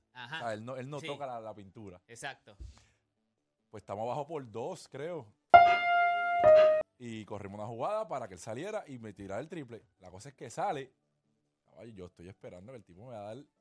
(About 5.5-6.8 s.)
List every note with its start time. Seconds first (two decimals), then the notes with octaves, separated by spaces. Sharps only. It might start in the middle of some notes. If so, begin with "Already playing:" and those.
5.54 F5
6.44 D#5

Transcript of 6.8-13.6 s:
Y corrimos una jugada para que él saliera y me tirara el triple. La cosa es que sale. Caballo, yo estoy esperando que el tipo me va a dar